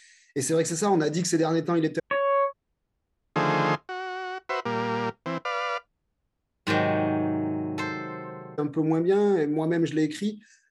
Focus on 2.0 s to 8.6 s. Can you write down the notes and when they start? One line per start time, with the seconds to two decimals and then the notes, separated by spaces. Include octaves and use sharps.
2.11 C#5
3.36 D3 D#3 F3 A3 G#4 C5
3.89 F#4
4.49 F#4 B4 C5 E5
4.65 A#2 G3 A#3
5.26 E3 C4
5.45 B4 D5 F5
6.67 G#2 C3 D#3 F#3
7.78 A4 C5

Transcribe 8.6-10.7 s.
un peu moins bien, et moi-même, je l'ai écrit.